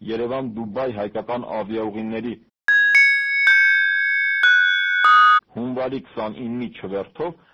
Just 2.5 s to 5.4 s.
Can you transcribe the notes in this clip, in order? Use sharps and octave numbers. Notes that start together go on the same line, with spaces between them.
G#6
C#7
G6
F#6
D#6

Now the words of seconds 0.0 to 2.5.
Երևան-Դուբայ հայկական ավիաուղիների